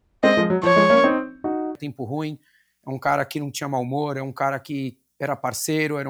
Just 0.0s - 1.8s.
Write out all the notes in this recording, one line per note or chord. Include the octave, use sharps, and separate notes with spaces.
G#3 C4 D#5
F3 G#3
F#3
F3 C#5
F3 G#3
A#3 C#4
C4 D#4
D#4 F#4